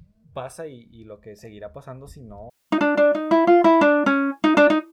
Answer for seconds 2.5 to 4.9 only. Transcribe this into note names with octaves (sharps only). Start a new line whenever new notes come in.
D#4
D4
D4
D#4
E4
F4
E4
D4
C#4
D#4
D4
D#4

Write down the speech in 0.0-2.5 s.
pasa y, y lo que seguirá pasando si no...